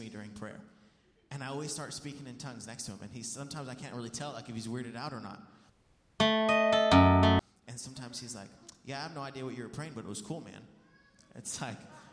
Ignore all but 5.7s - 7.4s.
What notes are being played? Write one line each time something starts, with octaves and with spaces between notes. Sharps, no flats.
A3
D#5
A4
F#2
A3